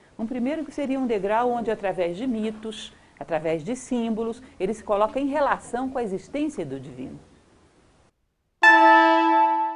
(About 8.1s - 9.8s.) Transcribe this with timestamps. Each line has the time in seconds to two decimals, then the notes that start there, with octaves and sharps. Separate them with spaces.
8.63 E4 A5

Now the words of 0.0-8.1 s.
Um primeiro que seria um degrau onde, através de mitos, através de símbolos, ele se coloca em relação com a existência do divino.